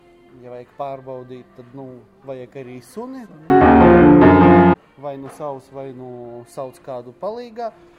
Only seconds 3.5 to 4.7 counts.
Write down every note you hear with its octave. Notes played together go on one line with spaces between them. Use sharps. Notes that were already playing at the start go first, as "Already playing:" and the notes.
Already playing: C#3 F#4
D#2
F3
D3
F#2
F3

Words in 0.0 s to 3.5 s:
Ja vajag pārbaudīt, tad nu, vajag arī suni,